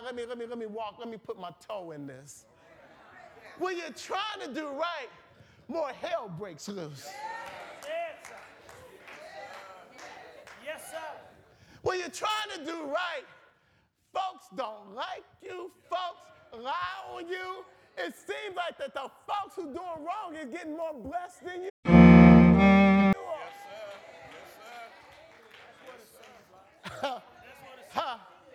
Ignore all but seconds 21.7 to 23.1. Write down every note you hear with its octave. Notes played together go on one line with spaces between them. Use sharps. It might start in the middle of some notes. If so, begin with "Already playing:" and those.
D#2 F3
G3